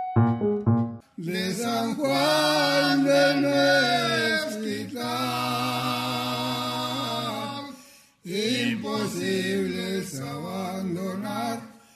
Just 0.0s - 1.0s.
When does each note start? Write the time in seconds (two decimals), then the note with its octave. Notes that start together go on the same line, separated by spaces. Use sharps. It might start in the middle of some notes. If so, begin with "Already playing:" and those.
Already playing: F#5
0.16 A#2
0.41 G#3
0.66 A#2